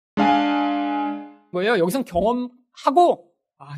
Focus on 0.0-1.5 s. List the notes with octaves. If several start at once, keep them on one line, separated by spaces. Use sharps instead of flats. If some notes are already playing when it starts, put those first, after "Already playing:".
G#3 D4 F5 G#5